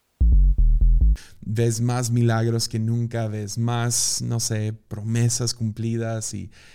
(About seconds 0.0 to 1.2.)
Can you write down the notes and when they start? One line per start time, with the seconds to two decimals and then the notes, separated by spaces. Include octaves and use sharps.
0.21 A1
0.32 F#1
0.58 D#1
0.81 E1
1.01 G#1